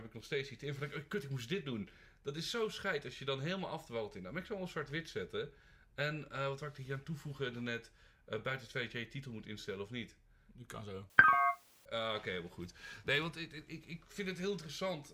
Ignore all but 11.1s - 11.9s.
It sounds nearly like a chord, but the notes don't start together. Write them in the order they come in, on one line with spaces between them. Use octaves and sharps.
G6 D#6 C#6 F5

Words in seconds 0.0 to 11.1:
Heb ik nog steeds iets in. Van, oh, kut, ik moest dit doen. Dat is zo scheid als je dan helemaal afdwalt in. Nou, maar ik wel zwart-wit zetten. En eh, wat had ik hier aan toevoegen daarnet? Eh buiten het feit dat jij je titel moet instellen of niet. Dat kan zo.